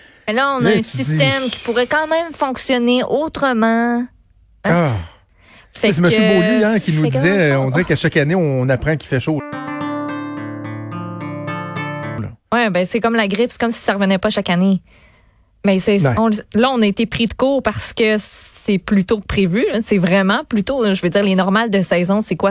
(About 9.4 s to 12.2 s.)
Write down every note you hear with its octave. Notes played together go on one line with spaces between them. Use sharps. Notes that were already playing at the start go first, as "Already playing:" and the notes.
Already playing: D4
D3 C4
D4
A2 D4
A2 C5
A2
A2
F3
D3
F3 A4
D3 A4
A2